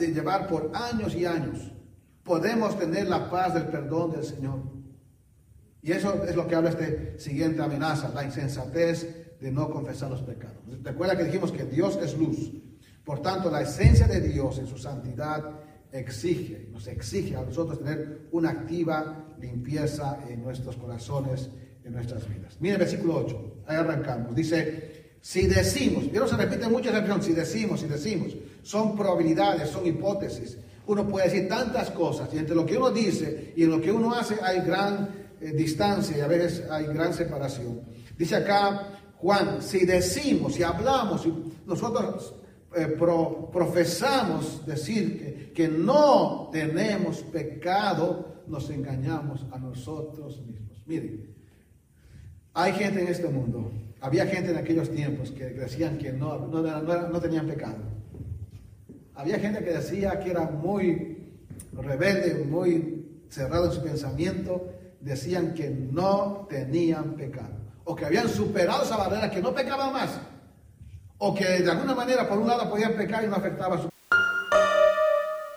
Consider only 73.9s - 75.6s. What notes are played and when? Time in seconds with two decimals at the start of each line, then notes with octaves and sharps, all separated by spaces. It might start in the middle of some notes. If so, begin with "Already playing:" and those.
74.12 F6
74.52 D5 D#5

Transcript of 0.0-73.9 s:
de llevar por años y años. Podemos tener la paz del perdón del Señor. Y eso es lo que habla este siguiente amenaza, la insensatez de no confesar los pecados. Recuerda que dijimos que Dios es luz. Por tanto, la esencia de Dios en su santidad exige, nos exige a nosotros tener una activa limpieza en nuestros corazones, en nuestras vidas. Mire el versículo 8, ahí arrancamos. Dice, si decimos, ya no se repite esa expresión, si decimos, si decimos, son probabilidades, son hipótesis. Uno puede decir tantas cosas y entre lo que uno dice y en lo que uno hace hay gran eh, distancia y a veces hay gran separación. Dice acá Juan, si decimos, si hablamos, si nosotros eh, profesamos decir que, que no tenemos pecado, nos engañamos a nosotros mismos. Miren, hay gente en este mundo, había gente en aquellos tiempos que decían que no, no, no, tenían pecado. Había gente que decía que era muy rebelde, muy cerrado en su pensamiento, decían que no tenían pecado, o que habían superado esa barrera, que no pecaban más o que de alguna manera por un lado podían pecar y no afectaba a su